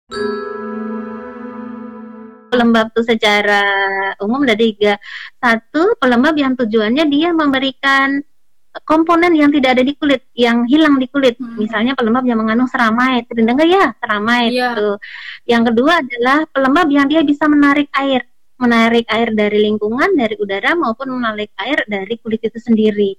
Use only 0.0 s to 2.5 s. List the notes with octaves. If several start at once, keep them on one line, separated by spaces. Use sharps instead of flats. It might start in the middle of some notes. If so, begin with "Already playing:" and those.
A3 B3 G4 G#4 E6 G6 G#6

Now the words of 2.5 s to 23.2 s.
pelembab tuh secara umum ada tiga. Satu pelembab yang tujuannya dia memberikan komponen yang tidak ada di kulit, yang hilang di kulit. Hmm. Misalnya pelembab yang mengandung ceramide, sering dengar ya ceramide Iya. itu. Yang kedua adalah pelembab yang dia bisa menarik air, menarik air dari lingkungan, dari udara maupun menarik air dari kulit itu sendiri.